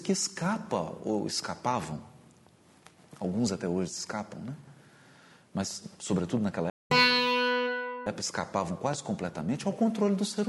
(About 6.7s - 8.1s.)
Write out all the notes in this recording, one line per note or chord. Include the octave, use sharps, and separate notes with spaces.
B3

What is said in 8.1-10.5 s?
época, escapavam quase completamente ao controle do ser